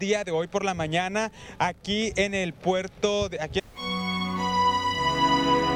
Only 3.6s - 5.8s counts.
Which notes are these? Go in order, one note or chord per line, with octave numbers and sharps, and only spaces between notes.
F#2 F#3 B3 C#6
B5
C#2 C#3 E3 B3